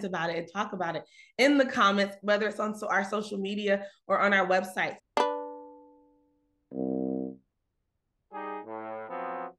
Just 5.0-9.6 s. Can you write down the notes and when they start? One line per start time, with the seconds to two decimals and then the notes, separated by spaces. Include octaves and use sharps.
5.17 D4 B4
6.73 C2
8.33 G3 D#4 G#4
8.65 A2
9.09 F3 F#3 B3 C4